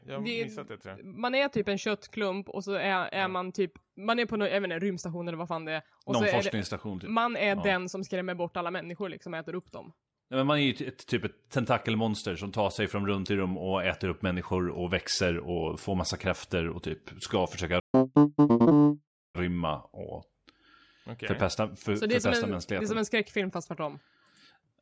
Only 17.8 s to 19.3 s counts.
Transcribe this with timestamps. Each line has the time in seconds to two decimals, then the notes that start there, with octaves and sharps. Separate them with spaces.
17.94 C3
18.16 D3
18.39 D3
18.49 A#2
18.60 A#2
18.67 E3
18.71 D3